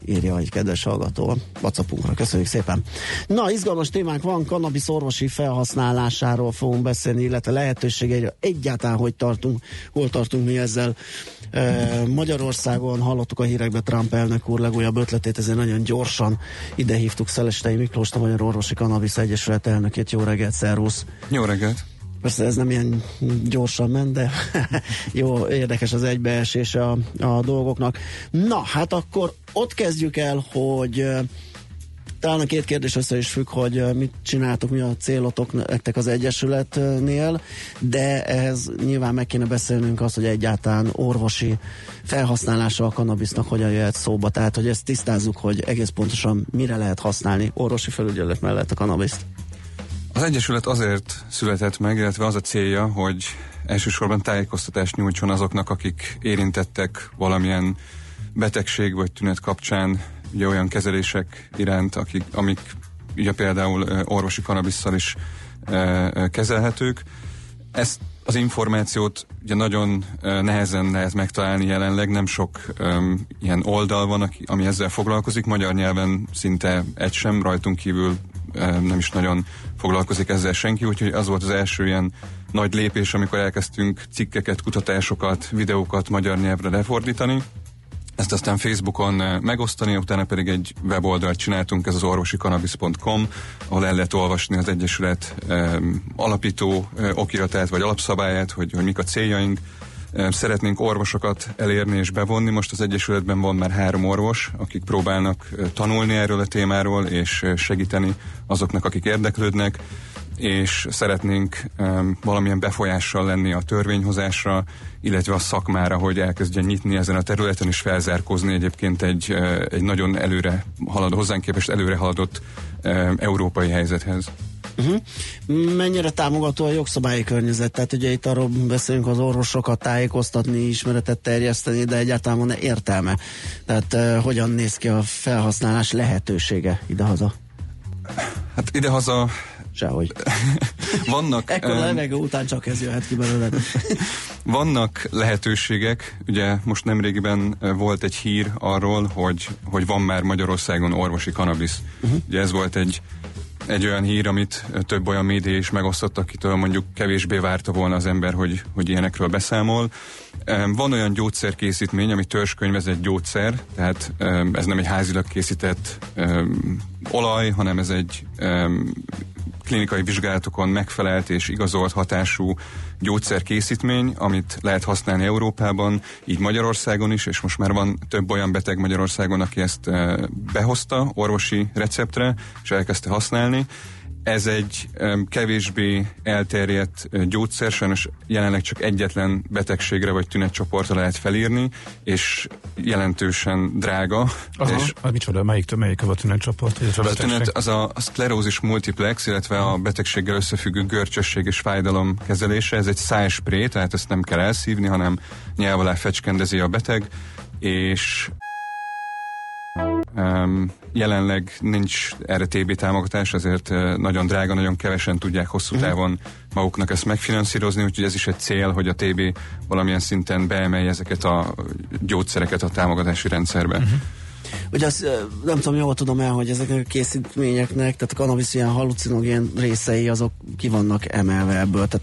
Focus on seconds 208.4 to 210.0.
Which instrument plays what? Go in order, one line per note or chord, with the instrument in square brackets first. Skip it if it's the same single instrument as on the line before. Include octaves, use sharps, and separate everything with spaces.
[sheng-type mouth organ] G#5
[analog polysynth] F2 E4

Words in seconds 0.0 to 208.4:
írja egy kedves hallgató WhatsAppunkra. Köszönjük szépen. Na, izgalmas témánk van, kannabisz orvosi felhasználásáról fogunk beszélni, illetve lehetőségeiről egyáltalán hogy tartunk, hol tartunk mi ezzel. Magyarországon hallottuk a hírekbe Trump elnök úr legújabb ötletét, ezért nagyon gyorsan ide hívtuk Szelestei Miklós, a Magyar Orvosi Kannabisz Egyesület elnökét. Jó reggelt! szervusz! Jó reggelt! Persze ez nem ilyen gyorsan ment, de jó, érdekes az egybeesés a, a dolgoknak. Na, hát akkor ott kezdjük el, hogy talán a két kérdés össze is függ, hogy mit csináltok, mi a célotok nektek az Egyesületnél, de ehhez nyilván meg kéne beszélnünk azt, hogy egyáltalán orvosi felhasználása a kanabisznak hogyan jöhet szóba. Tehát, hogy ezt tisztázzuk, hogy egész pontosan mire lehet használni orvosi felügyelet mellett a kanabiszt. Az Egyesület azért született meg, illetve az a célja, hogy elsősorban tájékoztatást nyújtson azoknak, akik érintettek valamilyen betegség vagy tünet kapcsán ugye olyan kezelések iránt, akik, amik ugye például orvosi kanabisszal is kezelhetők. Ezt az információt ugye nagyon nehezen lehet megtalálni jelenleg, nem sok um, ilyen oldal van, aki, ami ezzel foglalkozik, magyar nyelven szinte egy sem, rajtunk kívül nem is nagyon foglalkozik ezzel senki, úgyhogy az volt az első ilyen nagy lépés, amikor elkezdtünk cikkeket, kutatásokat, videókat magyar nyelvre lefordítani. Ezt aztán Facebookon megosztani, utána pedig egy weboldalt csináltunk, ez az orvosikanabisz.com, ahol el lehet olvasni az Egyesület um, alapító uh, okiratát vagy alapszabályát, hogy, hogy mik a céljaink, Szeretnénk orvosokat elérni és bevonni. Most az Egyesületben van már három orvos, akik próbálnak tanulni erről a témáról, és segíteni azoknak, akik érdeklődnek és szeretnénk valamilyen befolyással lenni a törvényhozásra, illetve a szakmára, hogy elkezdjen nyitni ezen a területen, és felzárkózni egyébként egy, uh, egy nagyon előre haladó, hozzánk képest előre haladott európai helyzethez. Uh-huh. Mennyire támogató a jogszabályi környezet? Tehát ugye itt arról beszélünk az orvosokat tájékoztatni, ismeretet terjeszteni, de egyáltalán van értelme? Tehát uh, hogyan néz ki a felhasználás lehetősége idehaza? Hát idehaza Sehogy. Vannak... Ekkor um, levegő után csak ez jöhet ki belőle. vannak lehetőségek, ugye most nemrégiben volt egy hír arról, hogy, hogy van már Magyarországon orvosi kanabisz. Uh-huh. Ugye ez volt egy egy olyan hír, amit több olyan média is megosztott, akitől mondjuk kevésbé várta volna az ember, hogy, hogy ilyenekről beszámol. Van olyan gyógyszerkészítmény, ami törzskönyv, egy gyógyszer, tehát ez nem egy házilag készített olaj, hanem ez egy klinikai vizsgálatokon megfelelt és igazolt hatású gyógyszerkészítmény, amit lehet használni Európában, így Magyarországon is, és most már van több olyan beteg Magyarországon, aki ezt behozta orvosi receptre, és elkezdte használni. Ez egy kevésbé elterjedt gyógyszer, sajnos jelenleg csak egyetlen betegségre vagy tünetcsoportra lehet felírni, és jelentősen drága. Aha, és hát micsoda, melyik, melyik a tünetcsoport? A, a tünet az a, a szklerózis multiplex, illetve a betegséggel összefüggő görcsösség és fájdalom kezelése. Ez egy szájspré, tehát ezt nem kell elszívni, hanem nyelv alá fecskendezi a beteg, és